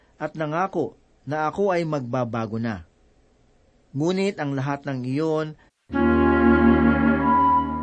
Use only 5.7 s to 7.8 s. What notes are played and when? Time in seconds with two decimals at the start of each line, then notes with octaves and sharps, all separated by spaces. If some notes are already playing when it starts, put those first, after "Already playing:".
5.92 D#2 C#4 F4
7.20 B5